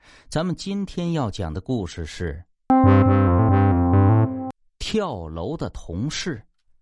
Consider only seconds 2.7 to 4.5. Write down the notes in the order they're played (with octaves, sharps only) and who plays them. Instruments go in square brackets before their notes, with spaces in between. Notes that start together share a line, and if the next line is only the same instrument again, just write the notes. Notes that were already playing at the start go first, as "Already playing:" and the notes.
Already playing: [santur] C4
[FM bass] G2
G2
F2
A2
G2
F2
G2
A2